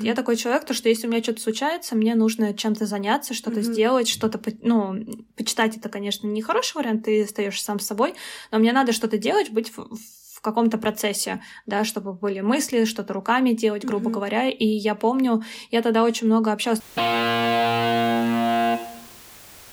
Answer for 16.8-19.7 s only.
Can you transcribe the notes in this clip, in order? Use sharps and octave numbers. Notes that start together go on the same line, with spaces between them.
A#3 F4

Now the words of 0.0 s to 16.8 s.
Mm-hmm. Я такой человек, то что если у меня что-то случается, мне нужно чем-то заняться, что-то mm-hmm. сделать, что-то, ну, почитать это, конечно, не хороший вариант, ты остаешься сам с собой, но мне надо что-то делать, быть в, в каком-то процессе, да, чтобы были мысли, что-то руками делать, грубо mm-hmm. говоря. И я помню, я тогда очень много общалась.